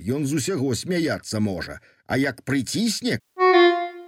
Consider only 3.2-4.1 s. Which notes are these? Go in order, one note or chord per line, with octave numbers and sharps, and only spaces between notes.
F#4
F4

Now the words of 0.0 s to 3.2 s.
ён з усяго смяяцца можа, А як прыцісне,